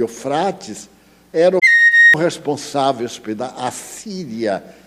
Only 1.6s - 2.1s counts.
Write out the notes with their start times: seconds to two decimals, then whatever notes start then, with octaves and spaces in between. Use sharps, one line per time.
1.62 C7
1.67 A#6
1.92 A#6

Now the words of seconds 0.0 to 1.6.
Eufrates eram